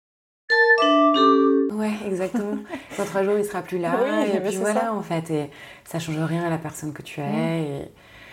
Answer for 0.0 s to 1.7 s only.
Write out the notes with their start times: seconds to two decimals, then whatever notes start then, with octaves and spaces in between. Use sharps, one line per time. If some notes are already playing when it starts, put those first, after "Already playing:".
0.50 A#4 A5 A6
0.78 D4 B4 E5 D6
1.14 C#4 G4 A4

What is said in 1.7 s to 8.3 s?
Ouais, exactement. Dans trois jours, il sera plus là, et puis voilà, en fait, et ça change rien à la personne que tu es, et...